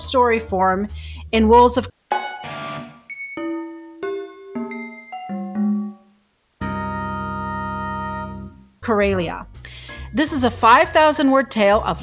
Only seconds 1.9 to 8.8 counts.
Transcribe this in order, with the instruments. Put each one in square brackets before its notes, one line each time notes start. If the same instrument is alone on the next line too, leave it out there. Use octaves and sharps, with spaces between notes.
[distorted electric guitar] F#5 [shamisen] G#5
[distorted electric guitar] D2 A#3
[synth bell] C#7
E4
G4
A#3
C7
F#5
G3
G#3
[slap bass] C2 F#2 [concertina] A#4 D#5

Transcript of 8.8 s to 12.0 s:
Karelia. This is a 5,000 word tale of